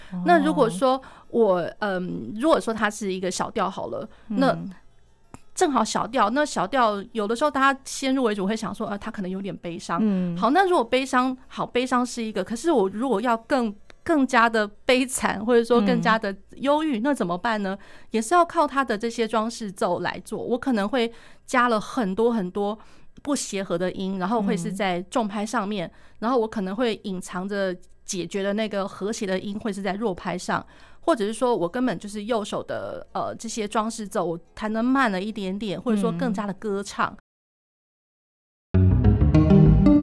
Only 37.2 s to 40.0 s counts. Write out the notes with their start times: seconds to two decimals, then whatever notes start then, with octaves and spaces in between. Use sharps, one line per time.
38.74 F#2
38.91 B1
39.04 G#2
39.21 D2
39.34 D#3
39.50 G3
39.66 A1
39.86 D4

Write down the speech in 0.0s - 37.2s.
那如果说我嗯，如果说它是一个小调好了，那正好小调，那小调有的时候大家先入为主会想说，呃，它可能有点悲伤。好，那如果悲伤，好，悲伤是一个，可是我如果要更。更加的悲惨，或者说更加的忧郁，那怎么办呢？也是要靠他的这些装饰奏来做。我可能会加了很多很多不协和的音，然后会是在重拍上面，然后我可能会隐藏着解决的那个和谐的音，会是在弱拍上。或者是说我根本就是右手的呃这些装饰奏，我弹的慢了一点点，或者说更加的歌唱。